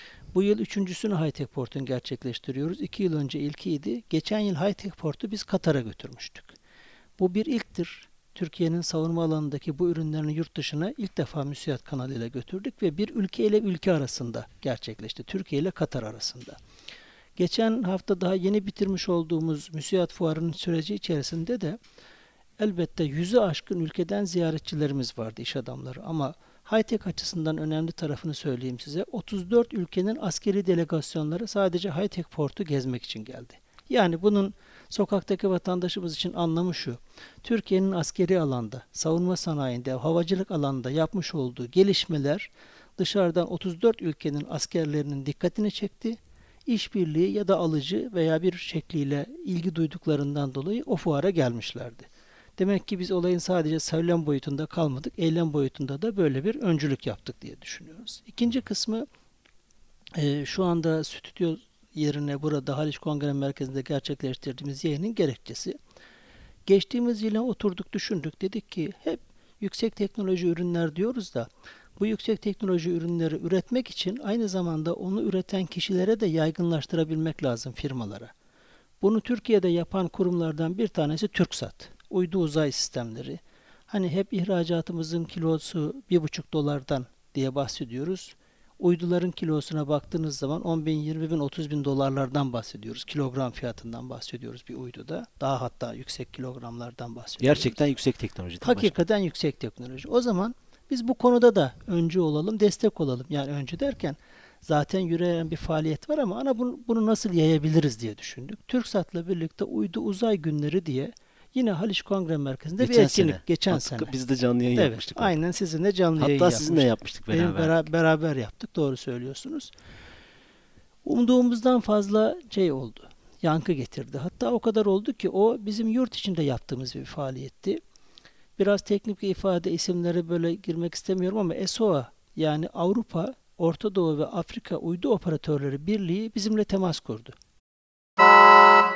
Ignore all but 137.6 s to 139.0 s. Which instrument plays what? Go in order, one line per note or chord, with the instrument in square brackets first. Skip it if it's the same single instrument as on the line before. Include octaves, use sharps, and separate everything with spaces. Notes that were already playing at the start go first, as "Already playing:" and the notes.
[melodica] F#3 G#3 B5 E6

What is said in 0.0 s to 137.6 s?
Bu yıl üçüncüsünü High Tech Port'un gerçekleştiriyoruz. İki yıl önce ilkiydi. Geçen yıl High Tech Port'u biz Katar'a götürmüştük. Bu bir ilktir. Türkiye'nin savunma alanındaki bu ürünlerini yurt dışına ilk defa müsiyat kanalıyla götürdük ve bir ülke ile ülke arasında gerçekleşti. Türkiye ile Katar arasında. Geçen hafta daha yeni bitirmiş olduğumuz müsiyat fuarının süreci içerisinde de elbette yüzü aşkın ülkeden ziyaretçilerimiz vardı iş adamları ama high-tech açısından önemli tarafını söyleyeyim size. 34 ülkenin askeri delegasyonları sadece high-tech portu gezmek için geldi. Yani bunun sokaktaki vatandaşımız için anlamı şu. Türkiye'nin askeri alanda, savunma sanayinde, havacılık alanında yapmış olduğu gelişmeler dışarıdan 34 ülkenin askerlerinin dikkatini çekti. İşbirliği ya da alıcı veya bir şekliyle ilgi duyduklarından dolayı o fuara gelmişlerdi. Demek ki biz olayın sadece söylem boyutunda kalmadık, eylem boyutunda da böyle bir öncülük yaptık diye düşünüyoruz. İkinci kısmı e, şu anda stüdyo yerine burada Haliç Kongre Merkezi'nde gerçekleştirdiğimiz yayının gerekçesi. Geçtiğimiz yıla oturduk düşündük. Dedik ki hep yüksek teknoloji ürünler diyoruz da bu yüksek teknoloji ürünleri üretmek için aynı zamanda onu üreten kişilere de yaygınlaştırabilmek lazım firmalara. Bunu Türkiye'de yapan kurumlardan bir tanesi TürkSat. Uydu uzay sistemleri. Hani hep ihracatımızın kilosu bir buçuk dolardan diye bahsediyoruz. Uyduların kilosuna baktığınız zaman 10 bin, 20 bin, 30 bin dolarlardan bahsediyoruz. Kilogram fiyatından bahsediyoruz bir uyduda. Daha hatta yüksek kilogramlardan bahsediyoruz. Gerçekten yüksek teknoloji. Hakikaten yüksek teknoloji. O zaman biz bu konuda da öncü olalım, destek olalım. Yani öncü derken zaten yürüyen bir faaliyet var ama ana bunu, bunu nasıl yayabiliriz diye düşündük. TürkSat'la birlikte uydu uzay günleri diye yine Haliç Kongre Merkezi'nde Geçen bir etkinlik sene. geçen Hatta sene. Biz de canlı yayın Evet, yapmıştık. aynen sizinle canlı yayın Hatta sizinle yapmıştık. yapmıştık beraber. bera- beraber yaptık. Doğru söylüyorsunuz. Umduğumuzdan fazla şey oldu. Yankı getirdi. Hatta o kadar oldu ki o bizim yurt içinde yaptığımız bir faaliyetti. Biraz teknik bir ifade isimlere böyle girmek istemiyorum ama ESOA yani Avrupa, Orta Doğu ve Afrika Uydu Operatörleri Birliği bizimle temas kurdu.